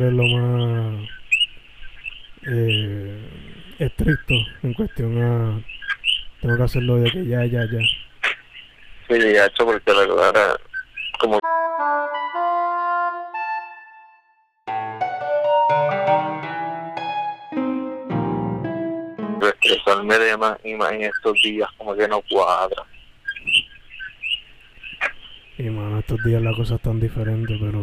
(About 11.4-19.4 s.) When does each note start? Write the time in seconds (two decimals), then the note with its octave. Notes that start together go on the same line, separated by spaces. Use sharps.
11.43 E4
11.79 D4
12.14 B5
12.34 F4
13.34 A5
14.68 A2
15.01 F#5
15.21 D4
15.44 A#5
15.69 D3
15.91 G3
16.07 D#3
16.43 E3
16.97 G#5
17.52 C4 D#4
18.10 C#2 A#2 D#3 F3 G3
18.64 E4
19.18 G#3 A3